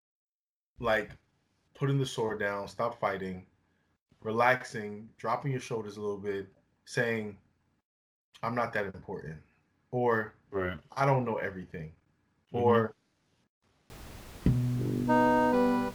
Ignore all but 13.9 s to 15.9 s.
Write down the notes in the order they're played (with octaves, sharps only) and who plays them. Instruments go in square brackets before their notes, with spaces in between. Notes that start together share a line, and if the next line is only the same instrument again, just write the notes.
[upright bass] B2
[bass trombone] G1
[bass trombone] B3 [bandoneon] D#4
[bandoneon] G3 B4